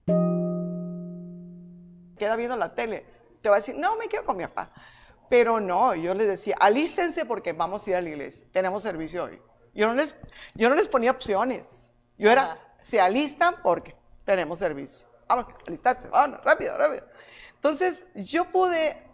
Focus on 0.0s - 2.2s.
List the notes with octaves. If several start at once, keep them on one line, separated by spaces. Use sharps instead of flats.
F3 G4 D#5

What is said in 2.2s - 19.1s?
queda viendo la tele, te va a decir, no, me quedo con mi papá. Pero no, yo les decía, alístense porque vamos a ir a la iglesia. Tenemos servicio hoy. Yo no les, yo no les ponía opciones. Yo era, Ajá. se alistan porque tenemos servicio. Vamos, alistarse, vamos, rápido, rápido. Entonces, yo pude